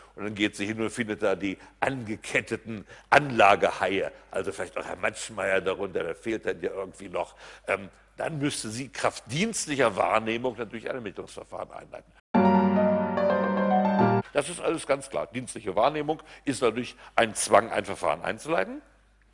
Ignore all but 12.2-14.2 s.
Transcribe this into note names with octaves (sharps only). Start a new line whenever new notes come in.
G2 F#3 A#3 A5
A#5
A5
D#5
D5
C5
C5
C5
F#5
A5
A#2 G3 A#3 A5